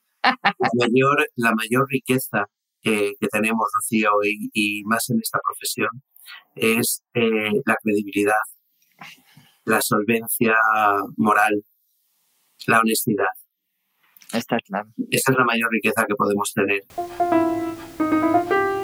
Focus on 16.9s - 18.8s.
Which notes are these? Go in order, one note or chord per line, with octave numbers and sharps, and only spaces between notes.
F4
F4
E4
D#4
D#4
E4
F4
G4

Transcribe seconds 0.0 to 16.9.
La mayor, la mayor riqueza que tenemos, Rocío, y, y, más en esta profesión, es eh, la credibilidad, la solvencia moral, la honestidad. Está claro. Esa es la mayor riqueza que podemos tener.